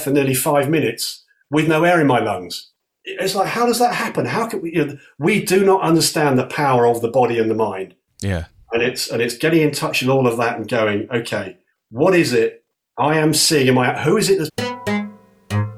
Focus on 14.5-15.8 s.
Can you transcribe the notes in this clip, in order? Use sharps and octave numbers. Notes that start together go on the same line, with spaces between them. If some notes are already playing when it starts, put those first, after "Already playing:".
B3
G#3
G#2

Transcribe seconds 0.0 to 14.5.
for nearly five minutes with no air in my lungs. It's like, how does that happen? How can we? You know, we do not understand the power of the body and the mind Yeah. and it's and it's getting in touch with all of that and going, okay, what is it I am seeing Am I who is it that's